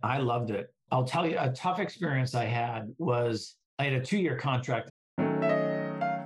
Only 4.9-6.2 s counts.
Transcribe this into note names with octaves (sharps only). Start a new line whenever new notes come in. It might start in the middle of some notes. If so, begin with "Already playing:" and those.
D#3 F#3 A3 C#4
E5
D#5
F5